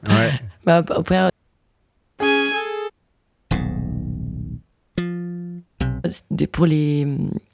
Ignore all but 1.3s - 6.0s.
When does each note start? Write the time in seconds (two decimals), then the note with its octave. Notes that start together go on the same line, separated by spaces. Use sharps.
2.20 C#4 G#4 G#5
2.54 A4
3.51 D#1 B1 G#2
4.98 F3
5.80 B1 C3